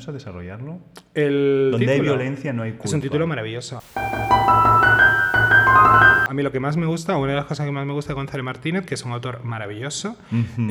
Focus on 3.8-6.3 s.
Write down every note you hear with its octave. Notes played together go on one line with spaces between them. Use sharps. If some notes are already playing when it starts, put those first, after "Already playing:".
G5
G5
B5
E6
E6
F#6
G6
F#6
G6
C6
D#6
E6
F#6
G6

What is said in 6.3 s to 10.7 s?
A mí lo que más me gusta, una de las cosas que más me gusta de González Martínez, que es un autor maravilloso, uh -huh.